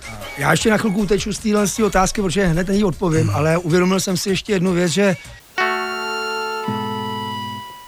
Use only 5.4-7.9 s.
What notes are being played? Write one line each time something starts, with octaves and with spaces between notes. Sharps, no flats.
A3 F#4 A4 F6
G#2 B2 G#3 B5